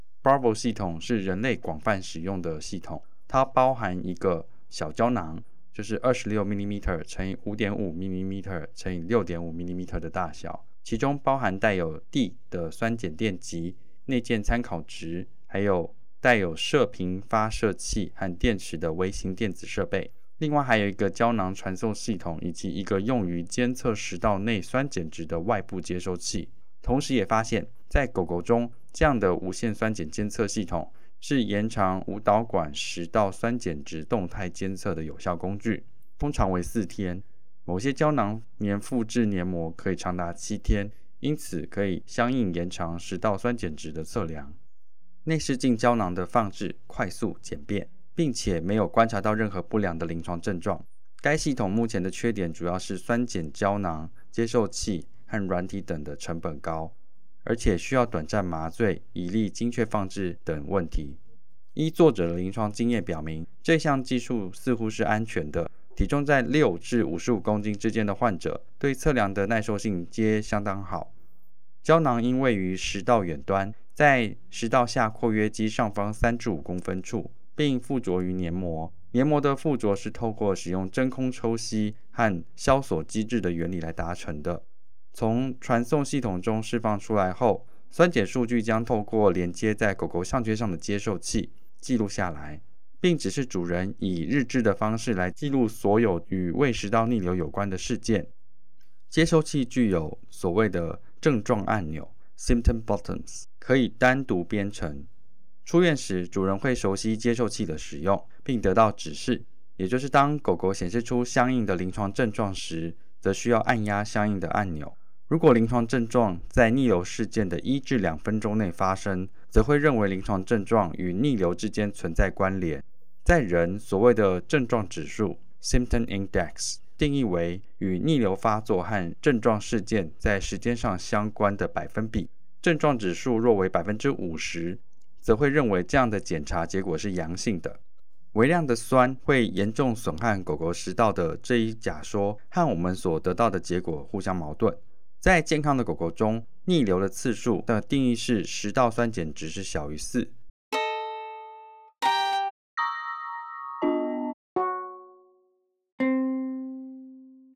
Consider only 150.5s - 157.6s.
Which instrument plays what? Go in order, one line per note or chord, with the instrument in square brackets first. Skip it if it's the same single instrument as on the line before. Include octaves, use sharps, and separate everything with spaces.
[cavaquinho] A4 D#5
[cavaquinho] G4 A#5 [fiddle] G5
[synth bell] A#5 C#6 D#6 E6 A#6
B3 D4 F4 D#5 A5
[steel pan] F#4
[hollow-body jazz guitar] C4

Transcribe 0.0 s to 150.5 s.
Bravo 系统是人类广泛使用的系统，它包含一个小胶囊，就是二十六 mm 乘以五点五 mm 乘以六点五 mm 的大小，其中包含带有 D 的酸碱电极、内建参考值，还有带有射频发射器和电池的微型电子设备。另外还有一个胶囊传送系统，以及一个用于监测食道内酸碱值的外部接收器。同时也发现，在狗狗中，这样的无线酸碱监测系统是延长无导管食道酸碱值动态监测的有效工具，通常为四天。某些胶囊粘附至黏膜可以长达七天，因此可以相应延长食道酸碱值的测量。内视镜胶囊的放置快速简便。并且没有观察到任何不良的临床症状。该系统目前的缺点主要是酸碱胶囊接受器和软体等的成本高，而且需要短暂麻醉以利精确放置等问题。依作者的临床经验表明，这项技术似乎是安全的。体重在六至五十五公斤之间的患者对测量的耐受性皆相当好。胶囊因位于食道远端，在食道下括约肌上方三至五公分处。并附着于黏膜。黏膜的附着是透过使用真空抽吸和消锁机制的原理来达成的。从传送系统中释放出来后，酸碱数据将透过连接在狗狗项圈上的接受器记录下来，并指示主人以日志的方式来记录所有与胃食道逆流有关的事件。接收器具有所谓的症状按钮 （symptom buttons），可以单独编程。出院时，主人会熟悉接受器的使用，并得到指示，也就是当狗狗显示出相应的临床症状时，则需要按压相应的按钮。如果临床症状在逆流事件的一至两分钟内发生，则会认为临床症状与逆流之间存在关联。在人，所谓的症状指数 （symptom index） 定义为与逆流发作和症状事件在时间上相关的百分比。症状指数若为百分之五十。则会认为这样的检查结果是阳性的。微量的酸会严重损害狗狗食道的这一假说和我们所得到的结果互相矛盾。在健康的狗狗中，逆流的次数的定义是食道酸碱值是小于四，